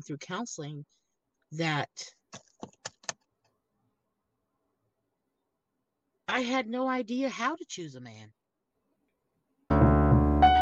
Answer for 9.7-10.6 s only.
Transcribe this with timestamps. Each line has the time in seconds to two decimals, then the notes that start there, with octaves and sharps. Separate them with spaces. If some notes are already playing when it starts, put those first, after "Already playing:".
Already playing: D2 C#4
9.81 D2
10.12 D2
10.42 F#5